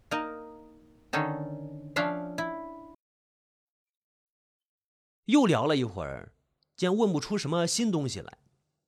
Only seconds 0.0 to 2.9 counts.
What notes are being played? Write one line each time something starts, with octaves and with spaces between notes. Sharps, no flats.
A#3 D#4 A#4 D#5
D3 D#3 C#4 D#4 A4
F3 C#4 D4 E5 F5
E4